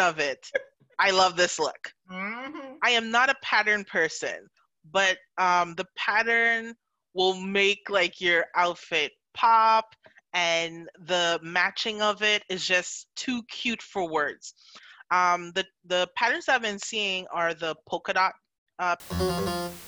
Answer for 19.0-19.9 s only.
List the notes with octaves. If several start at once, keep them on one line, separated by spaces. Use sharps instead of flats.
F2
F#3
F3
G2
F3